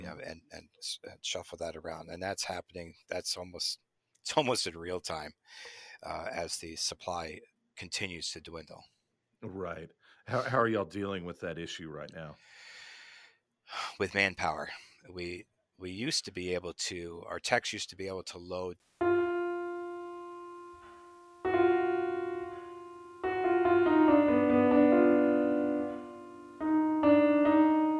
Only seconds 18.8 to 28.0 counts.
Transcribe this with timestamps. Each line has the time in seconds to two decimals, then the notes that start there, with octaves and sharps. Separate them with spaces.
19.01 F4
21.45 F#4
21.54 F4
23.24 F#4
23.44 F4
23.65 F4
23.86 D#4
24.08 D4
24.28 B3
24.50 B3
24.71 D4
24.92 F4
26.60 D#4
27.03 D4
27.45 D#4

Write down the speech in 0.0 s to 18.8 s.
you know, and, and, and shuffle that around. And that's happening. That's almost it's almost in real time uh, as the supply continues to dwindle. Right. How, how are y'all dealing with that issue right now? With manpower, we we used to be able to our techs used to be able to load